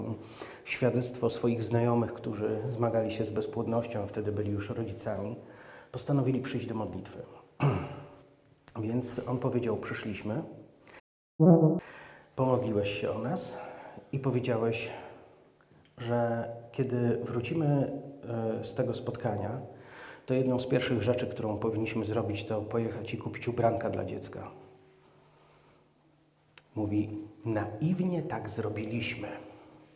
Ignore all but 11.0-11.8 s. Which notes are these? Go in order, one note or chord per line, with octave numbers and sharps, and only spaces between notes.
D#3
F#3
E3
D#3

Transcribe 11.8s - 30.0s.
pomodliłeś się o nas i powiedziałeś, że kiedy wrócimy z tego spotkania, to jedną z pierwszych rzeczy, którą powinniśmy zrobić, to pojechać i kupić ubranka dla dziecka. Mówi, naiwnie tak zrobiliśmy.